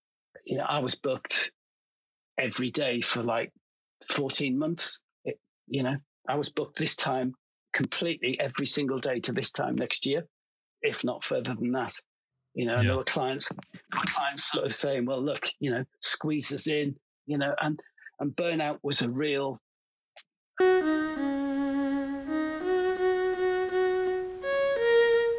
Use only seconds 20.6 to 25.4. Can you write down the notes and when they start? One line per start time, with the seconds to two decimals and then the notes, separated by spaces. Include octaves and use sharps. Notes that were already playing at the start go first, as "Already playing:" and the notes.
Already playing: F#4
20.84 D#4
21.20 C#4
22.28 D#4
22.63 F#4
22.99 F#4
23.36 F#4
23.72 F#4
24.44 C#5
24.79 A#4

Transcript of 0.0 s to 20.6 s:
you know, I was booked every day for like 14 months. It, you know, I was booked this time completely every single day to this time next year, if not further than that. You know, yeah. there were clients, there were clients sort of saying, well, look, you know, squeeze us in, you know, and, and burnout was a real,